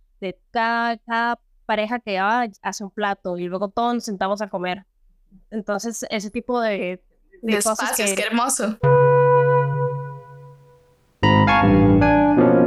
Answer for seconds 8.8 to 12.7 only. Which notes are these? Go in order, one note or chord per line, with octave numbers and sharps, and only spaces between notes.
C#3 B4
G#1 G#2 A#5 B5
F5 G#5 A5 C#6
A1 G2
D4 G#5
B2 F3 A#3 C#4